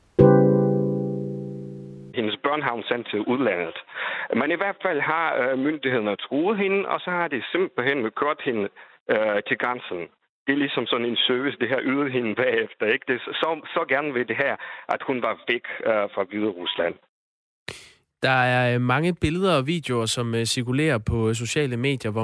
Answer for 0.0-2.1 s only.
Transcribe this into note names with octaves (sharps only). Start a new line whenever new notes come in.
C#3 G3 E4 G4 B4 C5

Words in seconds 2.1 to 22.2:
Hendes børn har hun sendt til udlandet. Men i hvert fald har øh, myndighederne troet hende, og så har de simpelthen kørt hende øh, til grænsen det er ligesom sådan en service, det her ydede hende bagefter. Ikke? Det, så, så gerne vil det her, at hun var væk øh, fra Hvide Rusland. Der er øh, mange billeder og videoer, som øh, cirkulerer på øh, sociale medier, hvor